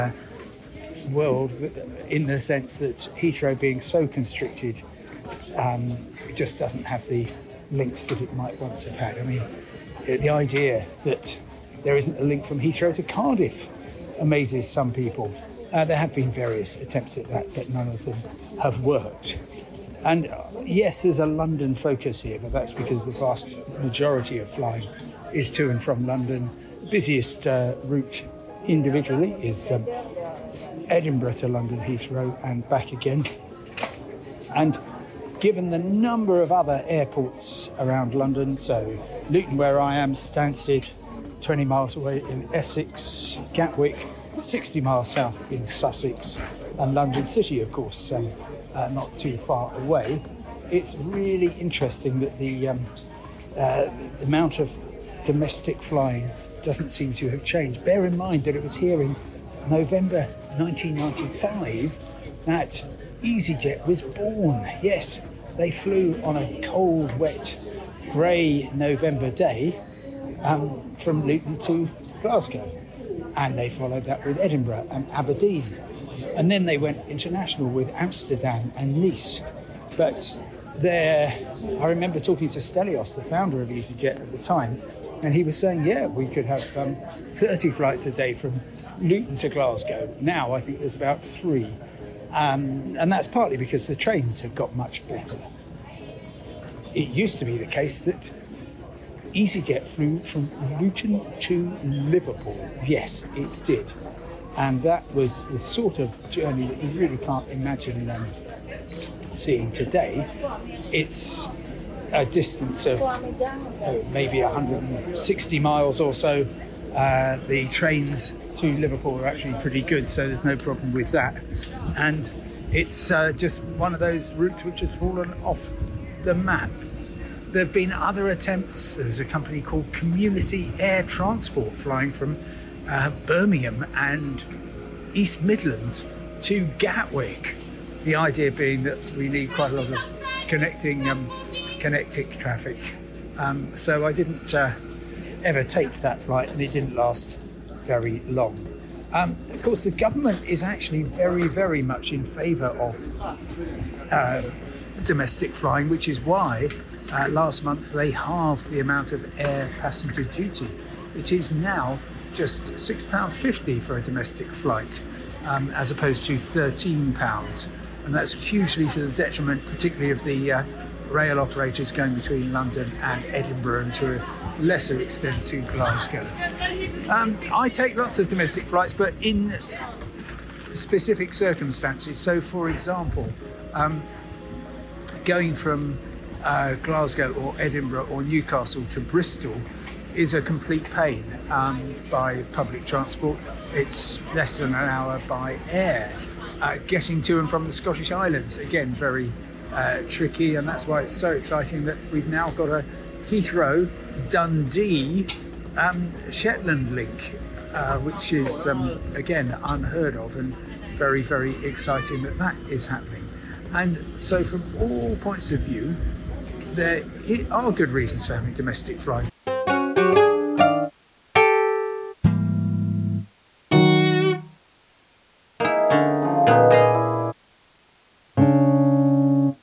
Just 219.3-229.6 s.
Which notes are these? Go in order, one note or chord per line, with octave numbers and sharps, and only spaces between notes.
C4
C#4 F#4
F#3 F#4 G4
D4 G#4
D#3 D5 F5
G4 A4 G5
G#2 E3 G3 A#3
D#3 F#3 F#4
A#3 D#4 E4 G#4
D3 C#4
C#3 F3
A#2 B3 D#4 C6
A#2 G#4 B4 D5 D#5 F5
E4
C#3 C#4 D4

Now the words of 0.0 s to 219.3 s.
uh, world in the sense that Heathrow being so constricted, um, it just doesn't have the links that it might once have had. I mean, the idea that there isn't a link from Heathrow to Cardiff amazes some people. Uh, there have been various attempts at that, but none of them have worked. And uh, yes, there's a London focus here, but that's because the vast majority of flying is to and from London. The busiest uh, route individually is um, Edinburgh to London Heathrow and back again. And given the number of other airports around London, so Luton, where I am, Stansted, 20 miles away in Essex, Gatwick, 60 miles south in Sussex, and London City, of course, um, uh, not too far away. It's really interesting that the, um, uh, the amount of domestic flying doesn't seem to have changed. Bear in mind that it was here in November 1995 that EasyJet was born. Yes, they flew on a cold, wet, grey November day um, from Luton to Glasgow. And they followed that with Edinburgh and Aberdeen. And then they went international with Amsterdam and Nice. But there, I remember talking to Stelios, the founder of EasyJet at the time, and he was saying, yeah, we could have um, 30 flights a day from Luton to Glasgow. Now I think there's about three. Um, and that's partly because the trains have got much better. It used to be the case that EasyJet flew from Luton to Liverpool. Yes, it did. And that was the sort of journey that you really can't imagine um, seeing today. It's a distance of uh, maybe 160 miles or so Uh, the trains to Liverpool are actually pretty good, so there's no problem with that. And it's uh, just one of those routes which has fallen off the map. There have been other attempts. There's a company called Community Air Transport flying from uh, Birmingham and East Midlands to Gatwick. The idea being that we need quite a lot of connecting um, connecting traffic. Um, so I didn't uh, ever take that flight, and it didn't last very long. Um, of course, the government is actually very, very much in favour of uh, domestic flying, which is why uh, last month they halved the amount of air passenger duty. It is now just £6.50 for a domestic flight, um, as opposed to £13. And that's hugely to the detriment, particularly of the uh, rail operators going between London and Edinburgh and to a lesser extent to Glasgow. Um, I take lots of domestic flights, but in specific circumstances. So, for example, um, going from uh, Glasgow or Edinburgh or Newcastle to Bristol is a complete pain um, by public transport. It's less than an hour by air. Uh, getting to and from the Scottish Islands, again, very uh, tricky, and that's why it's so exciting that we've now got a Heathrow Dundee um, Shetland link, uh, which is um, again unheard of and very, very exciting that that is happening. And so, from all points of view, there are good reasons for having domestic flying